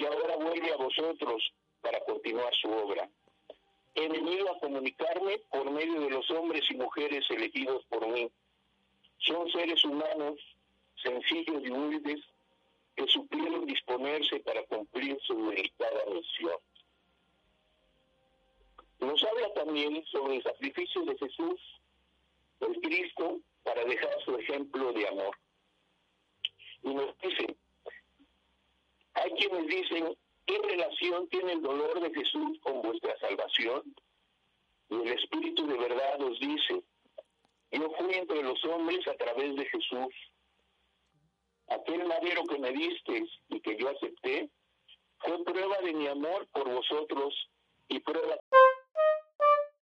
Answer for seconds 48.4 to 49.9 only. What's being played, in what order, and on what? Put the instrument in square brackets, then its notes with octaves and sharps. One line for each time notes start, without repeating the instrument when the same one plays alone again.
[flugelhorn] C5
D#5
D5